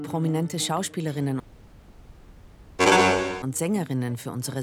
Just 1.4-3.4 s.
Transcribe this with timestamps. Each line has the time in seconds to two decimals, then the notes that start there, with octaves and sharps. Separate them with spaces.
2.80 F#2
2.86 G2
2.92 F#3
2.97 F#2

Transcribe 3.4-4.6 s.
und Sängerinnen für unsere